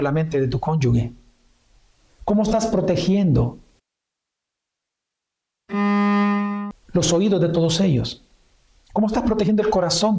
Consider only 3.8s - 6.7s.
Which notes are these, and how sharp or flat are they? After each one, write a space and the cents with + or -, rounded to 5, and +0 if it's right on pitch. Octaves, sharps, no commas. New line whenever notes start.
G#3 -30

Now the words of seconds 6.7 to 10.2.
los oídos de todos ellos? ¿Cómo estás protegiendo el corazón